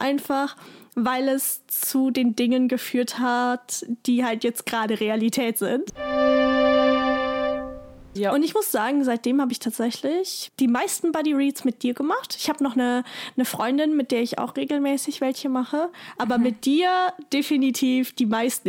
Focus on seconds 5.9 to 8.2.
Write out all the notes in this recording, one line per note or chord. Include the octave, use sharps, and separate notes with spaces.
C4 D5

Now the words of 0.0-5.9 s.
Einfach, weil es zu den Dingen geführt hat, die halt jetzt gerade Realität sind.